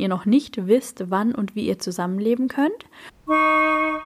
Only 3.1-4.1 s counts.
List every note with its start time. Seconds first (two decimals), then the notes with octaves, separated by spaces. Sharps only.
3.28 D#4 C#6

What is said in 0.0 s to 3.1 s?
ihr noch nicht wisst, wann und wie ihr zusammenleben könnt.